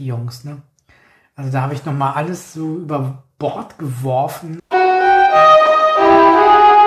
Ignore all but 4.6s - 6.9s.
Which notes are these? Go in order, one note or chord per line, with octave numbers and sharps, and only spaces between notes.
F#4
G5
D#5
D#5
E4 G4
F#4 G#4